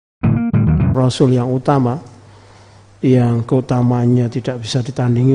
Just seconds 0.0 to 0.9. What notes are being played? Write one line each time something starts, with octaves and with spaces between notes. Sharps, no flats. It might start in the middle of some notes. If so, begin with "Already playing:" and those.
F1 A2 D3 E3
A#3
A2 D3 G3
D#2 D#3 F#3 A#3
C2 F#2 A#2 E3